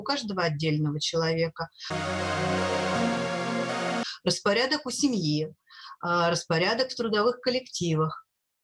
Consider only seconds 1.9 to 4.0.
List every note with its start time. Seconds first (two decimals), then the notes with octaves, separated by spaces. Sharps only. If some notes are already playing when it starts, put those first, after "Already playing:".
Already playing: F#2 D#3 F#3 C#5 D#5 F5 F#5
2.19 C5 D#5
2.57 A#4 C#5
2.95 C3 F3 A#3 C#5 F5
3.69 D#5 F#5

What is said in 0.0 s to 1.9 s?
у каждого отдельного человека,